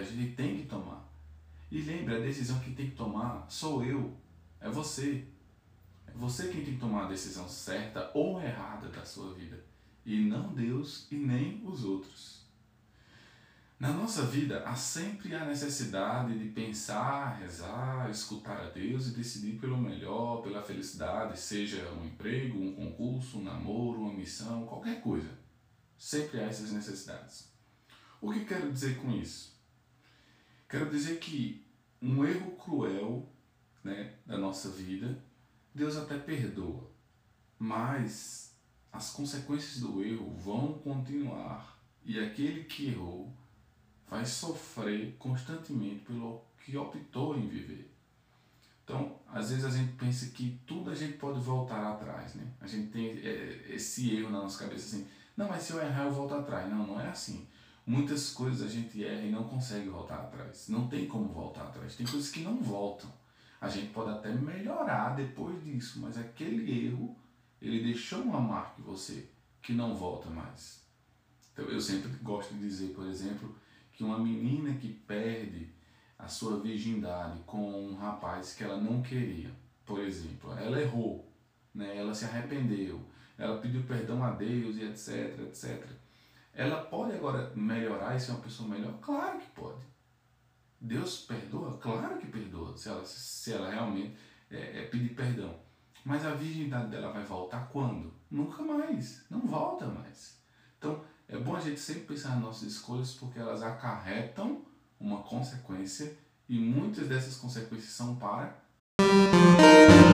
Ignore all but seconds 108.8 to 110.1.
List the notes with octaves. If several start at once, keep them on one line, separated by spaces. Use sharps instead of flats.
G3
F3
D#4 A#4
G2 F3 D4